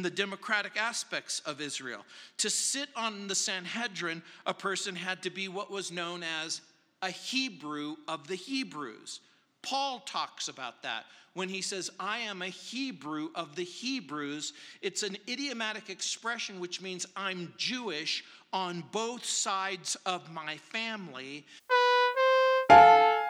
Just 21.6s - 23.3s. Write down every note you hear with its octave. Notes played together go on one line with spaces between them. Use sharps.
B4
C5
A4 F5 G#5 A5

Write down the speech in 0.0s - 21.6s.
the democratic aspects of Israel, to sit on the Sanhedrin, a person had to be what was known as a Hebrew of the Hebrews. Paul talks about that when he says, I am a Hebrew of the Hebrews. It's an idiomatic expression which means I'm Jewish on both sides of my family